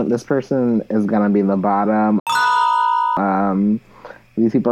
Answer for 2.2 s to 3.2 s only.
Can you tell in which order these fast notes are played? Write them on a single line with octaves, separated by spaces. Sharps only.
A#5 D#6 B5 F#6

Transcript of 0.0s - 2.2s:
this person is gonna be the bottom.